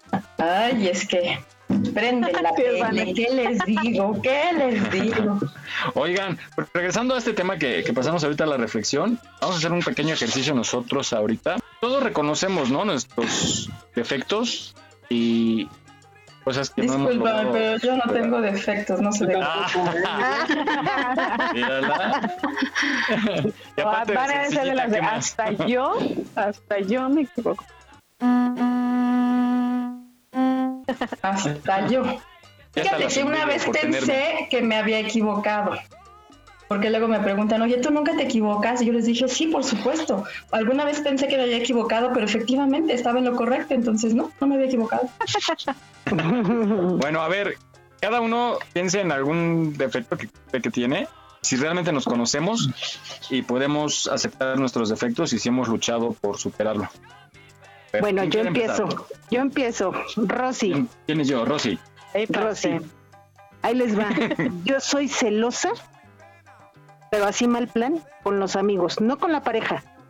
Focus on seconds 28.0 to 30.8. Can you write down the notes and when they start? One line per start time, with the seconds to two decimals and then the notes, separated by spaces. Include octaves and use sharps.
28.21 B3
28.57 B3
30.34 C4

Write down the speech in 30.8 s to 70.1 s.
Hasta yo. Fíjate que una vez pensé que me había equivocado. Porque luego me preguntan, oye, ¿tú nunca te equivocas? Y yo les dije, sí, por supuesto. Alguna vez pensé que me había equivocado, pero efectivamente estaba en lo correcto, entonces no, no me había equivocado. bueno, a ver, cada uno piense en algún defecto que, que tiene, si realmente nos conocemos y podemos aceptar nuestros defectos y si hemos luchado por superarlo. bueno, yo empiezo. Yo empiezo. Rosy. ¿Quién es yo? Rosy. Rosy. Ahí les va. yo soy celosa, pero así mal plan, con los amigos, no con la pareja,